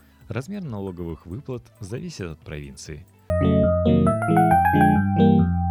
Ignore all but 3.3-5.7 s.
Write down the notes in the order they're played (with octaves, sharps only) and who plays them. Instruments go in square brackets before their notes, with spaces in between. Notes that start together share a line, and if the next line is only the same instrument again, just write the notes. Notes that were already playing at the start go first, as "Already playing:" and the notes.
Already playing: [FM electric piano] F2 D#5
C#3 F#3 A3
F2
C3 D#3 F#3 A#3
A2 E5
F5
E3 G#3
F#5
F2 G5
G#5
D3 F3 G#3
G5
G2
E3 G3 A#3
F2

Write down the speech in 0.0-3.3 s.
Размер налоговых выплат зависит от провинции.